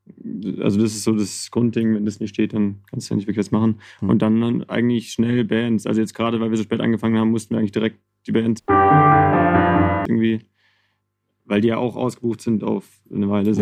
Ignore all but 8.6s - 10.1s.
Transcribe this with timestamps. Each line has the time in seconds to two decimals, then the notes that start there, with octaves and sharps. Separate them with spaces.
8.69 G2 G4
8.90 D3
9.11 G2
9.33 F3
9.54 G2
9.76 G2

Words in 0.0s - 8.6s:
Also das ist so das Grundding, wenn das nicht steht, dann kannst du ja nicht wirklich was machen. Hm. Und dann, dann eigentlich schnell Bands. Also jetzt gerade, weil wir so spät angefangen haben, mussten wir eigentlich direkt die Bands